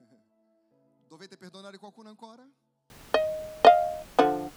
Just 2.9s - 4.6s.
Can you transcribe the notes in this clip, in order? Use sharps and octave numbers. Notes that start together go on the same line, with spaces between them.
D#5
D#5 F5
D3 F3 F#5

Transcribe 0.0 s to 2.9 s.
Dovete perdonare qualcuno ancora?